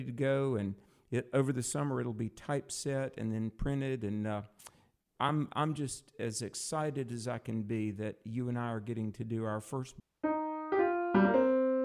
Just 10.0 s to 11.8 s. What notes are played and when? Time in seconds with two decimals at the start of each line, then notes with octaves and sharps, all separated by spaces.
10.23 D#4
10.72 G4
10.79 F4
11.14 G3
11.24 A#3
11.34 C4